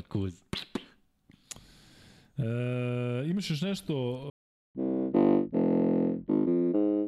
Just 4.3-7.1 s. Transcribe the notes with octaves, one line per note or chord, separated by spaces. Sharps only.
C2
G1
F1
G#1
F2
G#2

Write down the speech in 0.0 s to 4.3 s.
Kuz. E, imaš još nešto,